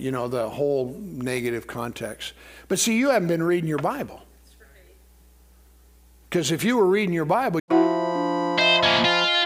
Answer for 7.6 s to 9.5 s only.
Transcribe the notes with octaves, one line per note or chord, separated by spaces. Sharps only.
F3 E4 F#4 C5 E5 F#5 B5
D4
C5 D#5 E5
A#3 C#4 D#5 G#5
F4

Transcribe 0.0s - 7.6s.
You know, the whole negative context. But see, you haven't been reading your Bible. Because if you were reading your Bible,